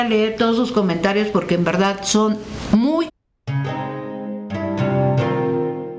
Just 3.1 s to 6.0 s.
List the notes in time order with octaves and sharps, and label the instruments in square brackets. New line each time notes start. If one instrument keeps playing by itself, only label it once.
[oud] C#3
G#3 C4 D#4
G2 E4
F2 C3 G3
D#3 C4 F4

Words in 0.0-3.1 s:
a leer todos sus comentarios porque en verdad son muy,